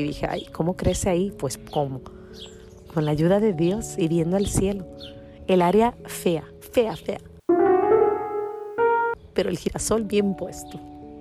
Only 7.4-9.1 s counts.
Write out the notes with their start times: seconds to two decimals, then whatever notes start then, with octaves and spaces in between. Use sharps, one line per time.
7.49 F4
7.59 G4
7.66 F#4
7.82 G#4
7.91 A4
8.01 G#4
8.78 A#4